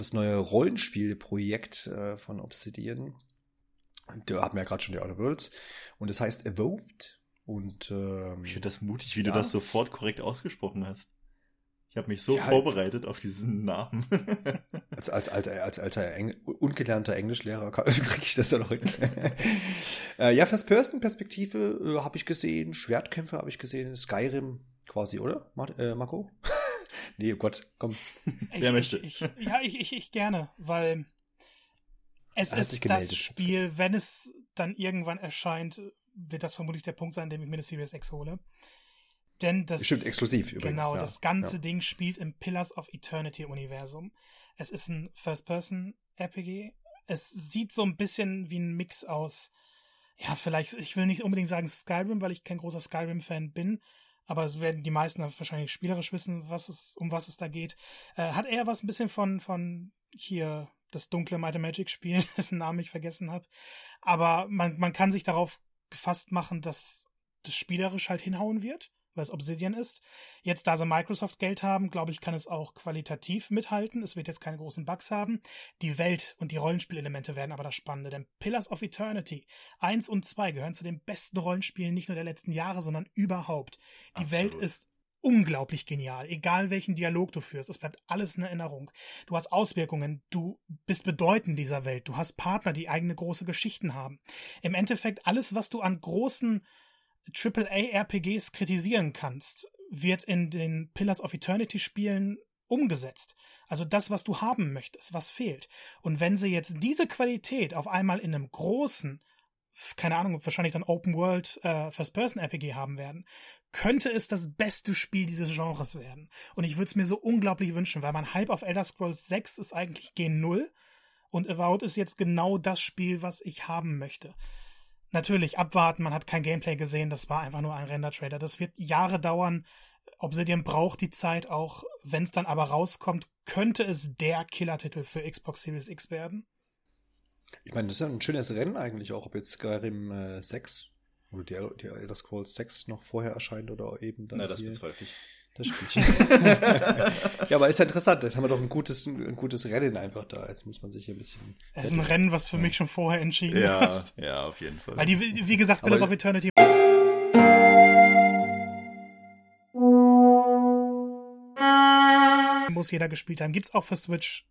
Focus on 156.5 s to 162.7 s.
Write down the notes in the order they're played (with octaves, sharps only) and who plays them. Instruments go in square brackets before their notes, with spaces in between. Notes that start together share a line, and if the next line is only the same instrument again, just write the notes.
[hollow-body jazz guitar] G4 G#4 F5
[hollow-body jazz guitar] G2 A#3 [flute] F5
[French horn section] B3
[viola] C#4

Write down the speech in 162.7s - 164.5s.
muss jeder gespielt haben. Gibt's auch für Switch.